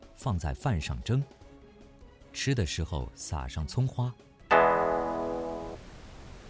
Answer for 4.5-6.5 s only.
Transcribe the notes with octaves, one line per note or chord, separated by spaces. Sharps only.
E2 E3 G#3 B3 A5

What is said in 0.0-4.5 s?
放在饭上蒸。吃的时候撒上葱花，